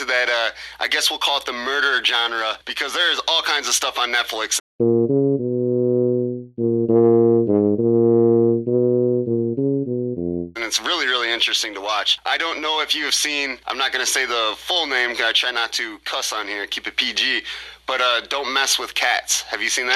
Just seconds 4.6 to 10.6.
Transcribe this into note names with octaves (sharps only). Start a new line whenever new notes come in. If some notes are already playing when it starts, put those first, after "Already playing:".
A#2
C#3
B2
A#2
A#2
G#2
A#2
B2
A#2
C#3
B2
F2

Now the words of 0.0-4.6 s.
that. Uh, I guess we'll call it the murder genre because there is all kinds of stuff on Netflix,